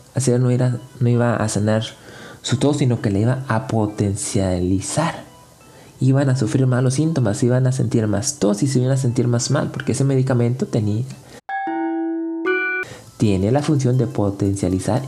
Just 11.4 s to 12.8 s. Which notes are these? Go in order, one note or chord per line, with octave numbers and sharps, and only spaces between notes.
G5 G#6
E4
F#4 D6 F#6 D7